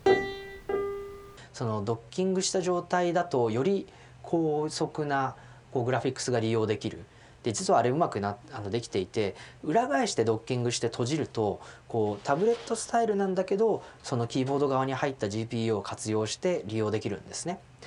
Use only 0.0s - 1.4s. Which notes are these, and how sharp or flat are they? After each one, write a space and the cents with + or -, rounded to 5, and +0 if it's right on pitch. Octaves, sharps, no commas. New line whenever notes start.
G4 +0
G4 +35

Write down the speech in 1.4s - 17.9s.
そのドッキングした状態だとより高速なこうグラフィックスが利用できる。で実はあれうまくなあのできていて裏返してドッキングして閉じるとこうタブレットスタイルなんだけどそのキーボード側に入った GPU を活用して利用できるんですね。